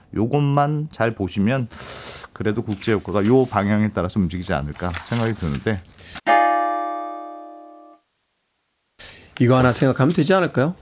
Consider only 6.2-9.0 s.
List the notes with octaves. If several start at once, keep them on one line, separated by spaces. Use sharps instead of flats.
D#4 F4 G#4 D5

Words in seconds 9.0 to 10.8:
이거 하나 생각하면 되지 않을까요?